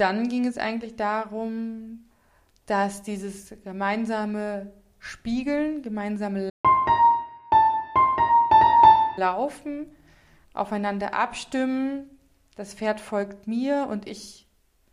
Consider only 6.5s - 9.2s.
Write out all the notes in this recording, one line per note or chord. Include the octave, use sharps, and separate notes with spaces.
C6
A#5
A5
C6
A#5
A5
A#5
A5